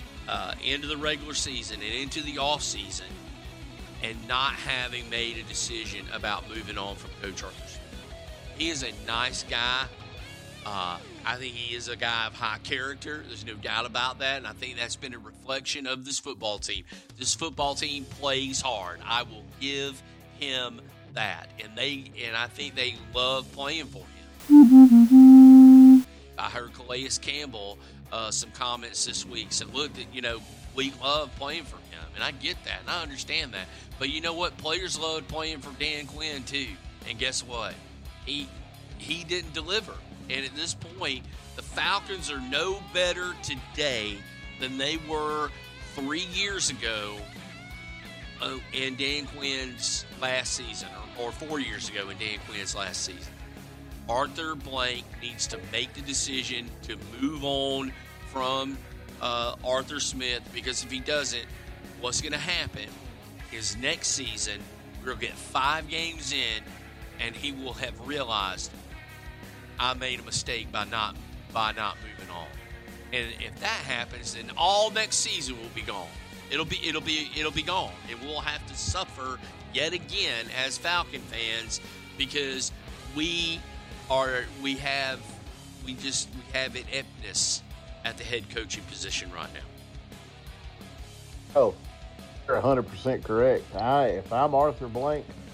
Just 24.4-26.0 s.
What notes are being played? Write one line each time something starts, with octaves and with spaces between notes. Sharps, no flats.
D4
A#3
C4
A#3
C4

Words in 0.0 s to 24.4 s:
uh, end of the regular season and into the off season and not having made a decision about moving on from Coach Arthur He is a nice guy. Uh, I think he is a guy of high character. There's no doubt about that. And I think that's been a reflection of this football team. This football team plays hard. I will give him that. And they and I think they love playing for him.